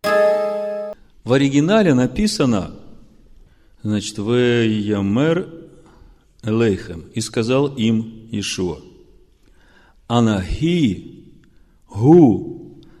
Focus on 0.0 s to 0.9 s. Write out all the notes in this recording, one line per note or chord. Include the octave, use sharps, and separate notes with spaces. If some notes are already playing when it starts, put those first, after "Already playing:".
G#3 G#4 A4